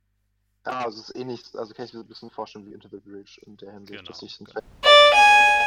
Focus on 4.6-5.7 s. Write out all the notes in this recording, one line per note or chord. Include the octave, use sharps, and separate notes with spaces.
D5
G#5